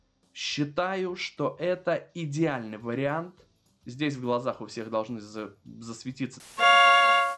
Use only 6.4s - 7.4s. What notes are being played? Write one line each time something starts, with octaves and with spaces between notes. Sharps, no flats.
C#5 F5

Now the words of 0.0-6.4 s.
Считаю, что это идеальный вариант. Здесь в глазах у всех должны засветиться